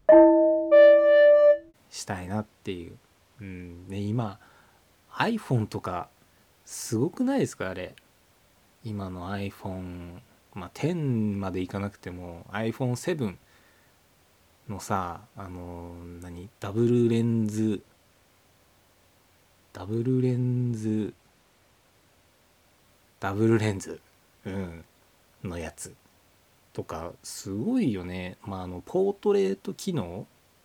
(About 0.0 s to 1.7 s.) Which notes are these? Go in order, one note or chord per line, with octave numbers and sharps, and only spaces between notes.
E4 D#5
D5